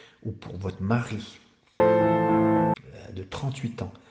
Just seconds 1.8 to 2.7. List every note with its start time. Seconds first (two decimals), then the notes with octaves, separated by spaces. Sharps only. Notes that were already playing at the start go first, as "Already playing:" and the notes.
Already playing: A2 F3 A4 C5
2.01 E3
2.29 A2
2.56 E3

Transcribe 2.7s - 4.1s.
de 38 ans